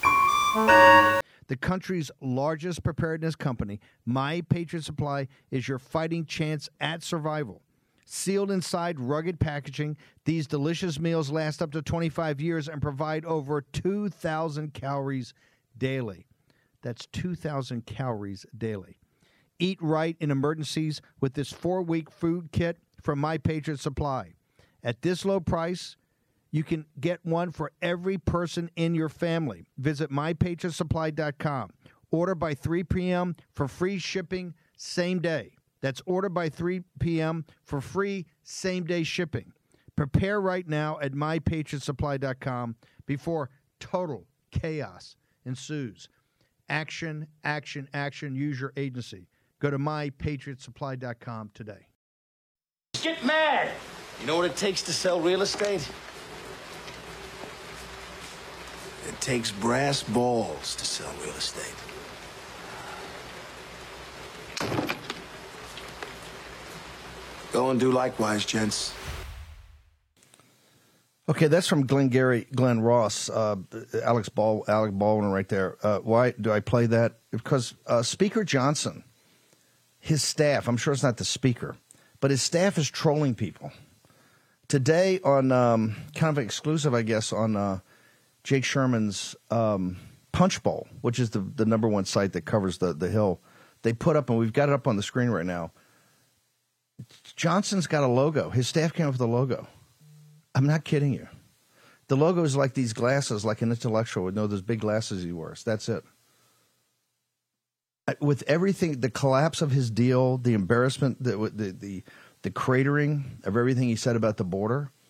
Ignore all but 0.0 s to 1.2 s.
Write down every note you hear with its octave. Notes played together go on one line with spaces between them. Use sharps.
C6 C#6 D7
D6
A3
G#2 C#5 A#5 F#6 E7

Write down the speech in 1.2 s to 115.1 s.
the country's largest preparedness company, My Patriot Supply, is your fighting chance at survival. Sealed inside rugged packaging, these delicious meals last up to 25 years and provide over 2,000 calories daily. That's 2,000 calories daily. Eat right in emergencies with this four week food kit from My Patriot Supply. At this low price, you can get one for every person in your family. Visit mypatriotsupply.com. Order by 3 p.m. for free shipping same day. That's order by 3 p.m. for free same day shipping. Prepare right now at mypatriotsupply.com before total chaos ensues. Action, action, action. Use your agency. Go to mypatriotsupply.com today. Get mad! You know what it takes to sell real estate? It takes brass balls to sell real estate. Go and do likewise, gents. Okay, that's from Glenn Glengarry Glen Ross, uh, Alex Ball, Alec Baldwin, right there. Uh, why do I play that? Because uh, Speaker Johnson, his staff, I'm sure it's not the speaker, but his staff is trolling people. Today on um, kind of exclusive, I guess, on uh, Jake Sherman's um, Punchbowl, which is the the number one site that covers the the Hill. They put up, and we've got it up on the screen right now. Johnson's got a logo. His staff came up with a logo. I'm not kidding you. The logo is like these glasses, like an intellectual would know those big glasses he wears. That's it. With everything, the collapse of his deal, the embarrassment, the the the, the cratering of everything he said about the border,